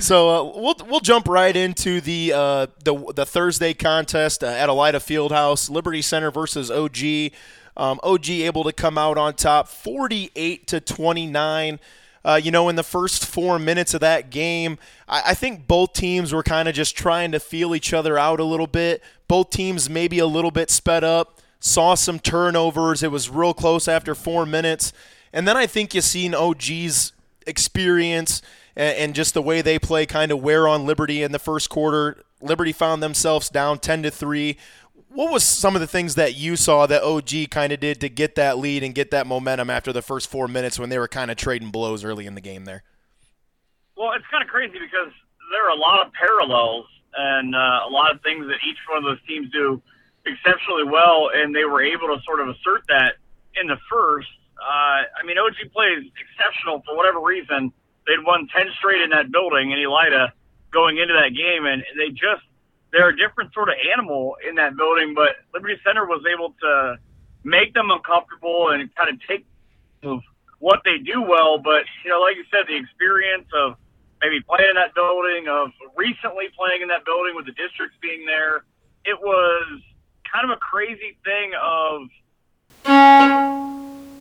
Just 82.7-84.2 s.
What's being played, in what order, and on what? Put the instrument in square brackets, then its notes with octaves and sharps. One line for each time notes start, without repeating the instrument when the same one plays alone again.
[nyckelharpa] C#4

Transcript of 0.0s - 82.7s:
so uh, we'll we'll jump right into the uh, the the Thursday contest uh, at Elida Fieldhouse, Liberty Center versus OG. Um, OG able to come out on top, 48 to 29. Uh, you know, in the first four minutes of that game, I, I think both teams were kind of just trying to feel each other out a little bit. Both teams maybe a little bit sped up, saw some turnovers. It was real close after four minutes. And then I think you seen OG's experience and, and just the way they play kind of wear on Liberty in the first quarter. Liberty found themselves down 10 to 3. What was some of the things that you saw that OG kind of did to get that lead and get that momentum after the first four minutes when they were kind of trading blows early in the game there? Well, it's kind of crazy because there are a lot of parallels and uh, a lot of things that each one of those teams do exceptionally well, and they were able to sort of assert that in the first. Uh, I mean, OG plays exceptional for whatever reason. They'd won 10 straight in that building in Elida going into that game, and they just, they're a different sort of animal in that building, but Liberty Center was able to make them uncomfortable and kind of take of what they do well. But, you know, like you said, the experience of maybe playing in that building, of recently playing in that building with the districts being there, it was kind of a crazy thing of